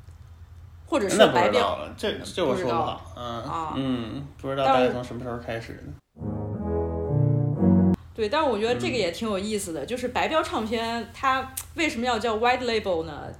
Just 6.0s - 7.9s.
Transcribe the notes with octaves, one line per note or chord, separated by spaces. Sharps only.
D#2 G#2
E2 G#3
A#2 D3
F#2 E3 F#3 A#3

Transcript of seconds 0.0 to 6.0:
或者那不说白标这这我不知道说不好。嗯啊嗯，不知道大概从什么时候开始的。